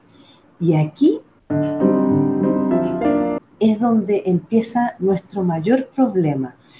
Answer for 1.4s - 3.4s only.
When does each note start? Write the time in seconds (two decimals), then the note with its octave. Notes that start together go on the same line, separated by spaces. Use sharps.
1.50 D3 D#5
1.80 G3 C4 D#4
2.11 D3
2.40 G3 C4 D#4
2.71 F3 E5
3.01 A#3 D4 F5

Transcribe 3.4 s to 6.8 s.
es donde empieza nuestro mayor problema.